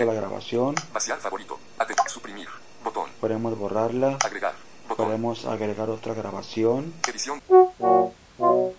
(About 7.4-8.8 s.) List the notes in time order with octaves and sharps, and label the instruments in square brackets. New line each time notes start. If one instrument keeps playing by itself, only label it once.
[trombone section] F#4
A#2 F#3 F#4
B2 F#3 F4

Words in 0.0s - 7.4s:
la MP3. grabación. Vaciar favorito. Suprimir. Botón. Podemos borrarla. Agregar. Botón. Podemos agregar otra grabación. Edición